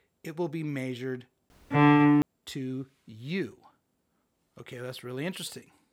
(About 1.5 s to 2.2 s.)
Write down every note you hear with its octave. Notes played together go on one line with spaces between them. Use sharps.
D3